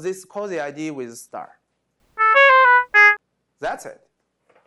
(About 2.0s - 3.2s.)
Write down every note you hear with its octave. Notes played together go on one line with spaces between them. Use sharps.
A4
C#5
C5
B4
G#4